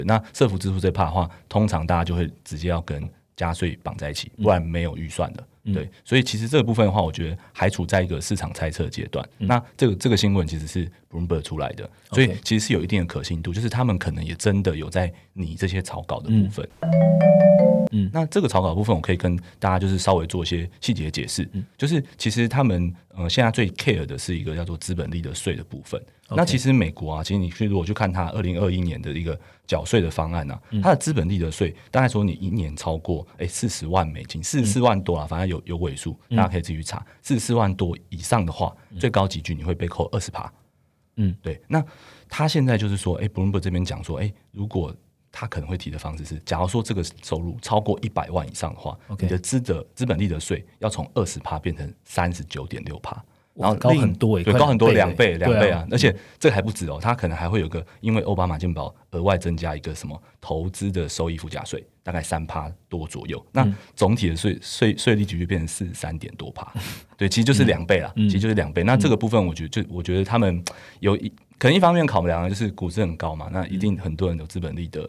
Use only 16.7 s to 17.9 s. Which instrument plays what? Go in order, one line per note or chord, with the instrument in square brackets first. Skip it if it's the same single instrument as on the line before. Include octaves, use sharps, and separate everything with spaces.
[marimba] E3
C#5
G3
F#3 D5
F#3 D5
A3 C5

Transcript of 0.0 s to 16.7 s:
那社福支出这一趴的话，通常大家就会直接要跟加税绑在一起，不然没有预算的。对，所以其实这个部分的话，我觉得还处在一个市场猜测阶段。那这个这个新闻其实是 Bloomberg 出来的，所以其实是有一定的可信度，就是他们可能也真的有在拟这些草稿的部分。